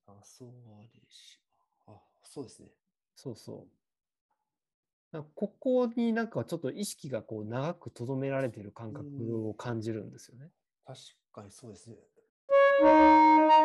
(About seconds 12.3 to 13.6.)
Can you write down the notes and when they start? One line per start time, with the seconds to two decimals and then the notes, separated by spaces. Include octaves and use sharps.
12.51 C#5
12.81 D#4
13.49 A#5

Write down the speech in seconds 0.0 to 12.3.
あ、そうでし。あ、そうですね。そうそう。ここになんかちょっと意識がこう長く留められている感覚を感じるんですよね。確かにそうですね。